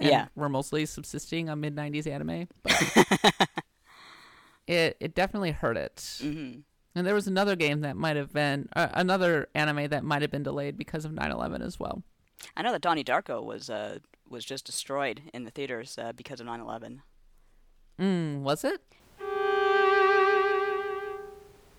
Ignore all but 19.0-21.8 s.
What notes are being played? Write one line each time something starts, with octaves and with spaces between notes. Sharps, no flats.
G4 G#4